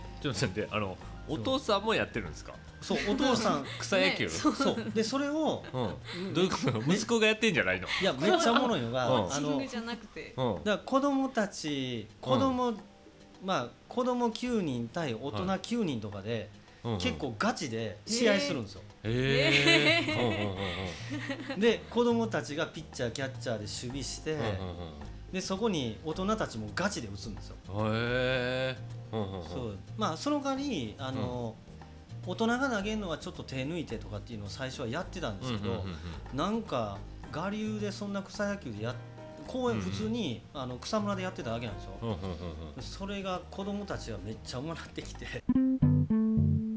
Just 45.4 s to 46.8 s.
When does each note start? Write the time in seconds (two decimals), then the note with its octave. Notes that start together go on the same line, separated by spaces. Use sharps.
45.49 B3
45.55 C4
45.82 F#2 D3 B3
46.10 A3
46.37 F#2 D3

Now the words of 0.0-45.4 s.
ちょっと待ってあのお父さんもやってるんですか？そうお父さん 草野球、ねそう。でそれをうん、どういうこと？息子がやってんじゃないの？いやめっちゃおもろいのが、うん。あのじゃなくて。うん。だから子供たち子供、まあ子供9人対大人はい9人とかで、うん。うん。結構ガチで試合するんですよ、で子供たちがピッチャーキャッチャーで守備して、うんうんうんでそこに大人たちもガチで打つんですよ、へえうんうんうんそう。まあその代わりあの、大人が投げるのはちょっと手抜いてとかっていうのを最初はやってたんですけど、うんうんうんうん。なんか我流でそんな草野球でや公園うんうん普通に、あの草むらでやってただけなんですよ、うんうんうんそれが子供たちがめっちゃうまなってきて。